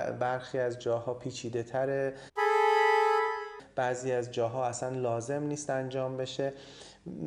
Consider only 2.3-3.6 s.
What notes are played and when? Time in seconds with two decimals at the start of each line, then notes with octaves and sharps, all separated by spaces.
2.37 G#4 A4 B5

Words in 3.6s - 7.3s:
بعضی از جاها اصلا لازم نیست انجام بشه.